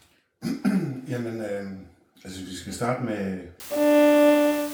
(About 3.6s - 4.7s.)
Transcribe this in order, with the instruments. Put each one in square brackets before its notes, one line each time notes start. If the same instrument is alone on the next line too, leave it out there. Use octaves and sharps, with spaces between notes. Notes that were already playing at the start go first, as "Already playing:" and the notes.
[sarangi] D4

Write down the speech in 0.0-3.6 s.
Jamen, øh, altså vi skal starte med,